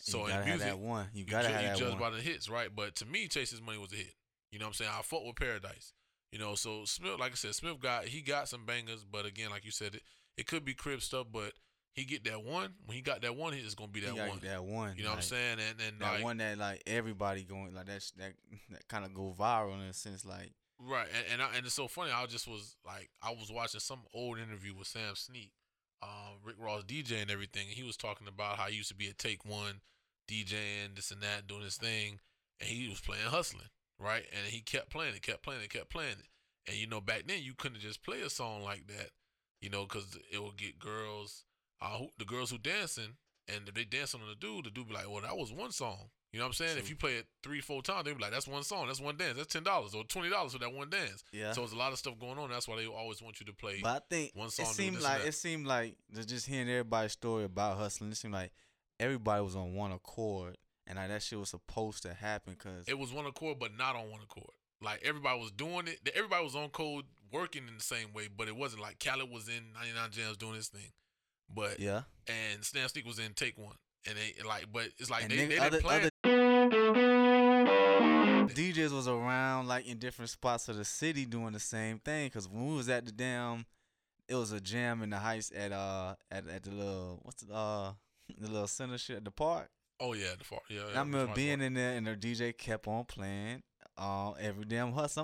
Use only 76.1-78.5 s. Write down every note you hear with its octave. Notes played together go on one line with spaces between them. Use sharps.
B3
A3
B3
D4 B4
A#3 D#4
G#3 C4